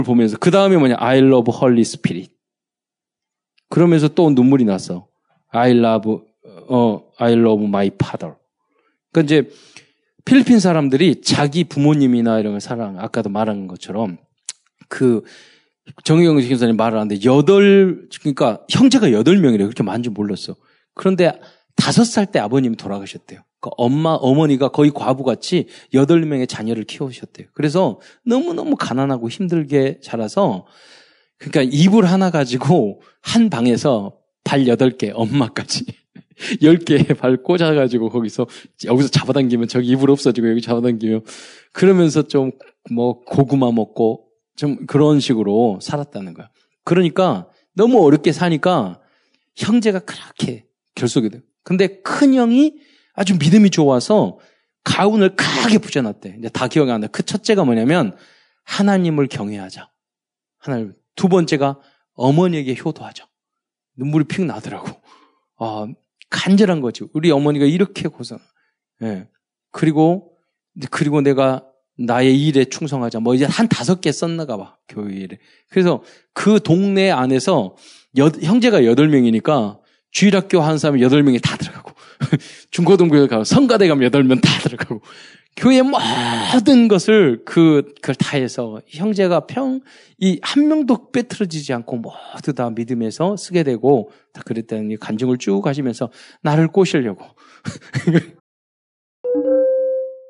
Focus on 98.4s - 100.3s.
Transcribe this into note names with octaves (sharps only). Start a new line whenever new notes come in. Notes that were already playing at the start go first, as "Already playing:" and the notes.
B4
D4
C5